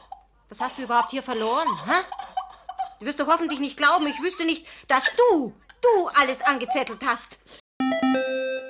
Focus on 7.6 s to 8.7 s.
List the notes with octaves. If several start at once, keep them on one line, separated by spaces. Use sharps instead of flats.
C4
E5
C4
C5